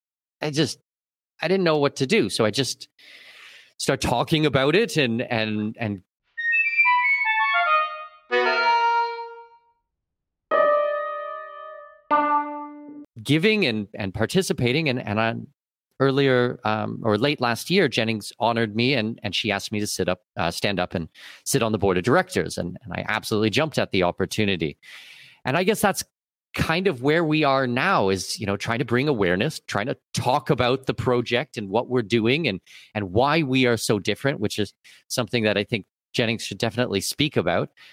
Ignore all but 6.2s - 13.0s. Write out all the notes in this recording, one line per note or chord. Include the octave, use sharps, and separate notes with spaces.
A#6
E7
D7
B5
C#7
A5
C#6
F5
D#5
B3 F#4
A#4 E5
A#5
D5 D#5
D4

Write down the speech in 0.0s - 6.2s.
I just, I didn't know what to do. So I just start talking about it and, and, and